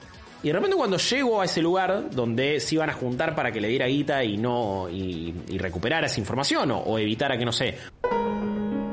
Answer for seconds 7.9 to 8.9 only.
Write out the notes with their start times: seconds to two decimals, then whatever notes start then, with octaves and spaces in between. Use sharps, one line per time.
8.04 B4
8.11 G#3 A#4
8.26 G#3
8.42 G#3
8.56 G#3
8.71 C#4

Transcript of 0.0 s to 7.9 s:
y de repente cuando llego a ese lugar donde se iban a juntar para que le diera guita y no y, recuperara esa información o, evitara que no sé